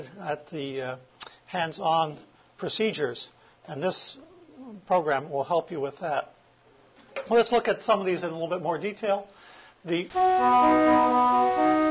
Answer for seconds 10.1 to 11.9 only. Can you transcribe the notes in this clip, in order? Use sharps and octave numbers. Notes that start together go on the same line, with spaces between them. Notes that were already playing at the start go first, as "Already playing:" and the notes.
F#4
B3
D#4
B3
B3
F#4
D#4